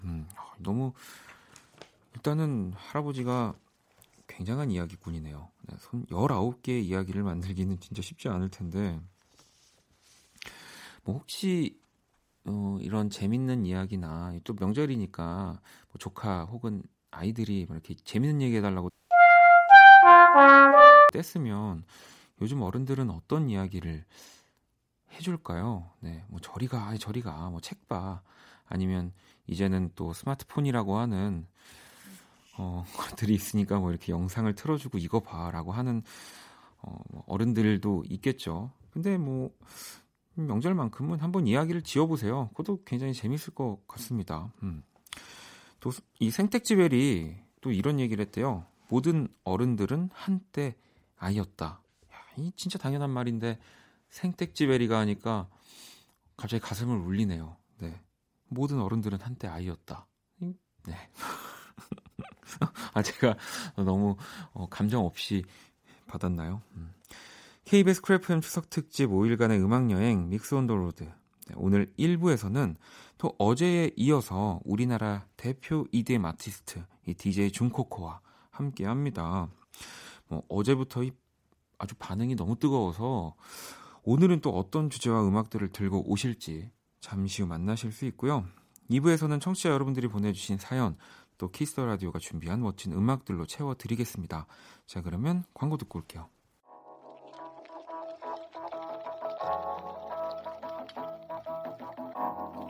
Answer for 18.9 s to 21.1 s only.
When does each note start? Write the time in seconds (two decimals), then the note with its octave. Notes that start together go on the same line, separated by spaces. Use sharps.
19.12 F5
19.70 G5
20.04 F4
20.35 C#4
20.73 D5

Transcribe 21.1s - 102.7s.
뗐으면, 요즘 어른들은 어떤 이야기를 해줄까요? 네, 뭐 저리 가, 저리 가, 뭐 책 봐. 아니면 이제는 또 스마트폰이라고 하는 어, 것들이 있으니까 뭐 이렇게 영상을 틀어주고 이거 봐라고 하는 어, 뭐 어른들도 있겠죠. 근데 뭐 명절만큼은 한번 이야기를 지어보세요. 그것도 굉장히 재밌을 것 같습니다. 음. 또 이 생택지벨이 또 이런 얘기를 했대요. 모든 어른들은 한때 아이였다. 야, 이 진짜 당연한 말인데 생택지벨이가 하니까 갑자기 가슴을 울리네요. 네. 모든 어른들은 한때 아이였다. 네. 아, 제가 너무 어, 감정 없이 받았나요? 음. KBS Cool FM 추석 특집 5일간의 음악여행 Mix on the Road. 네, 오늘 1부에서는 또 어제에 이어서 우리나라 대표 EDM 아티스트 이 DJ 준코코와 함께 합니다. 뭐 어제부터 이 아주 반응이 너무 뜨거워서 오늘은 또 어떤 주제와 음악들을 들고 오실지 잠시 후 만나실 수 있고요. 2부에서는 청취자 여러분들이 보내주신 사연 또 Kiss the Radio가 준비한 멋진 음악들로 채워드리겠습니다. 자, 그러면 광고 듣고 올게요.